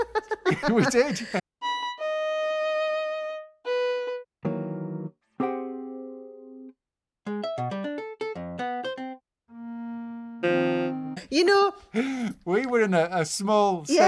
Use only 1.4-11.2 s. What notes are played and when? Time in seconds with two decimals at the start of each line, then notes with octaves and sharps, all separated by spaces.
1.62 B5
1.99 D#5
3.66 B4
4.45 D#3 E3 F#3 A#3
5.40 C4 G4 G#4 C5 F#5 G5
7.26 G#3
7.44 E5
7.58 B2
7.71 G3
7.84 D4
7.98 A4
8.21 A4
8.35 F2
8.59 B3
8.84 C5
8.97 C4
9.52 A#3
10.44 D#3 F3 C4